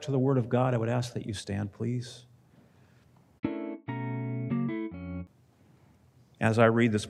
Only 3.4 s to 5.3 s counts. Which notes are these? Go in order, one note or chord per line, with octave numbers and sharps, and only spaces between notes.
A3 C#4 D4 E4 A#4
B2 A3 C#4 A#5
C#3 F#3 A#3
A3 E4
F2 C#4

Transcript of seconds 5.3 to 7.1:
As I read this